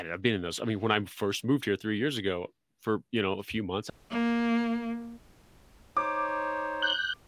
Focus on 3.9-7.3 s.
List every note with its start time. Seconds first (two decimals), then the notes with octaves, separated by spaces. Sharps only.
4.10 A#3
5.97 D#4 C5 C#5 D6
6.82 F#6 G6